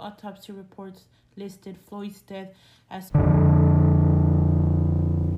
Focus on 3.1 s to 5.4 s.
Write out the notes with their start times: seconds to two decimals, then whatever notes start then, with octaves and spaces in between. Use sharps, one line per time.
3.15 F2 D3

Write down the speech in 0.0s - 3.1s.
autopsy reports listed Floyd's death as